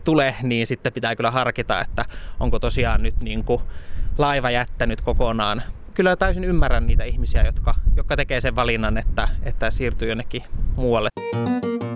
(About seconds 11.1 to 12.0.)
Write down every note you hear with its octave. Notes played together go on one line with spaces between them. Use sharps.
A#4
A#2
B3
A#3
A#2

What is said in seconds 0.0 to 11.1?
tule, niin sitten pitää kyllä harkita, että onko tosiaan nyt niin laiva jättänyt kokonaan kyllä täysin ymmärrän niitä ihmisiä, jotka, jotka tekee sen valinnan, että, että siirtyy jonnekin muualle